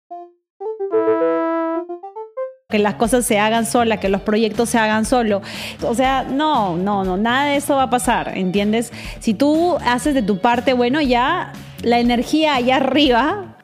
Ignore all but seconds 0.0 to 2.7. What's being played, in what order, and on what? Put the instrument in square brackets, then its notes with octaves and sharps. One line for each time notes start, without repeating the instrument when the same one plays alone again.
[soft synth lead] F4
G4
A4
G4
[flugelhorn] E4 [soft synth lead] A4
[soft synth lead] A4
B4
F4
F4
G4
A4
C5